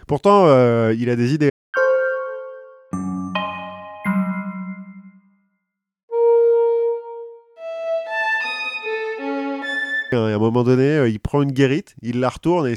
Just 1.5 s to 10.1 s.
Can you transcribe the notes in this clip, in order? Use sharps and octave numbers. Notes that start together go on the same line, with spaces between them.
A4 C5 C#6 F6 G6
F#2 D6
D#5 G#5 C6
F#3 G3 C7
A#4
E5
A5
D#6
A4
C#4
A6